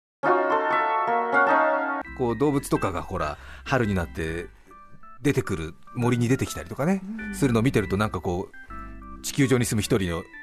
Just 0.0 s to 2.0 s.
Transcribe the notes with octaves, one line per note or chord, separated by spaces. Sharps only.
C#4 D#4 F4 F#4
A4 C6
E5 C#6
A#3
C#4 F5 F#5
C#4 D#4 A5